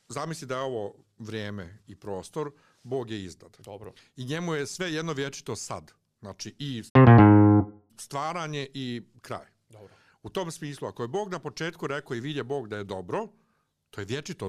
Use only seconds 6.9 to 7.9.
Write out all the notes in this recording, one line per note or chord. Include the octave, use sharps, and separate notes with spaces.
C3
A#2
G#2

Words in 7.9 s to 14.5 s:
stvaranje i kraj. Dobro. U tom smislu, ako je Bog na početku rekao i vidje Bog da je dobro, to je vječito